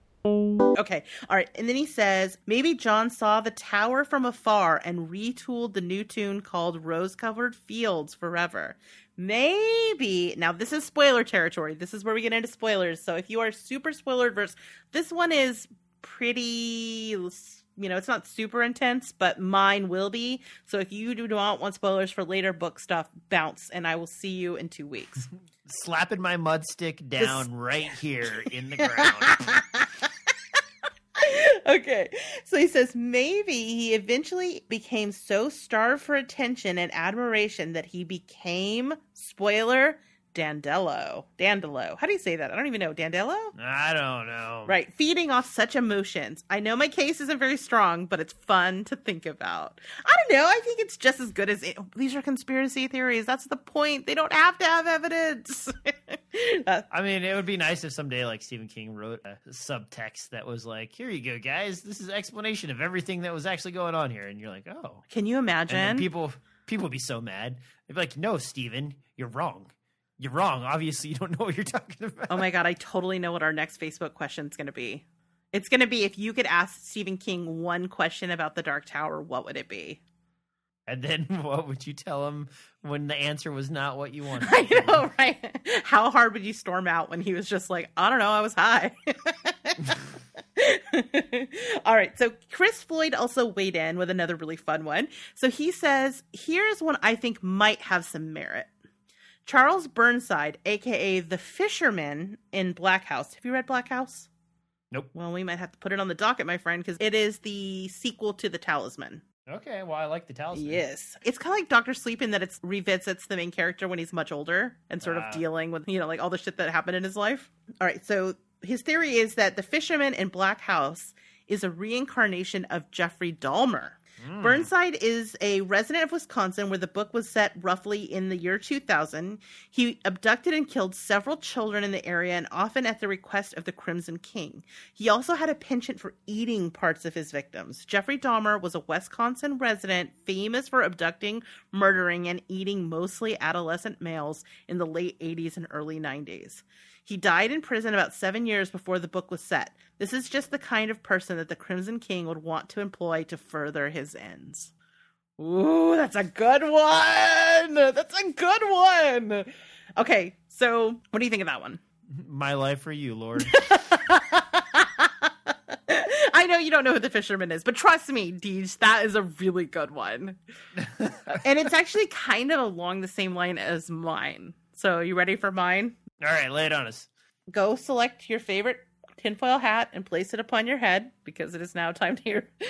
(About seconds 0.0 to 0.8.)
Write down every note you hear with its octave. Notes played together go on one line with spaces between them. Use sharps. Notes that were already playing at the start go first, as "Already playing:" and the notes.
G#3
B3 D4 G4 B4